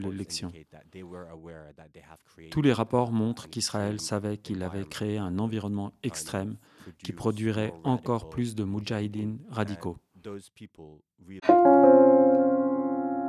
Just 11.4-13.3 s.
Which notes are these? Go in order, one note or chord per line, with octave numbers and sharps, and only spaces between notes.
F4
C#4
C4